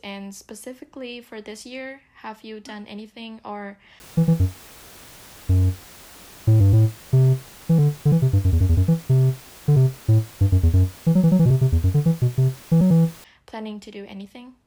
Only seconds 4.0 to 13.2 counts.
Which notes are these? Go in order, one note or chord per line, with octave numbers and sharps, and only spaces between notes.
E3
E3
F#2
F#2
A2
G2
A2
C3
E3
D3
D3
E3
C3
G2
F#2
E2
F#2
E2
F#2
E3
C3
D3
C3
A2
G2
F#2
E2
F#2
E3
F#3
E3
F#3
E3
B2
C3
C3
E2
F#2
D3
E3
B2
C3
E3
F#3
E3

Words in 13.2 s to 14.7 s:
planning to do anything?